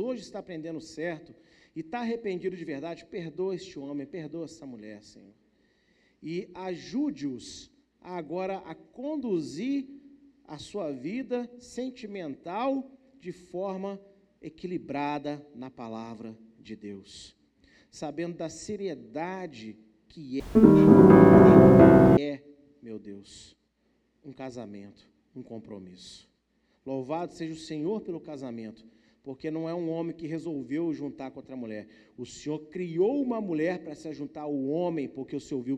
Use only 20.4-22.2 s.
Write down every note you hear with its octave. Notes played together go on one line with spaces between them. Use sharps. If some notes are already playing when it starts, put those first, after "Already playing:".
A3
D#3 G3
A1 G3
F#3
A1
C2 G3
F#3
G3
C3
C2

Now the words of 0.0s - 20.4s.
hoje está aprendendo certo e está arrependido de verdade, perdoa este homem, perdoa essa mulher, Senhor. E ajude-os agora a conduzir a sua vida sentimental de forma equilibrada na palavra de Deus, sabendo da seriedade que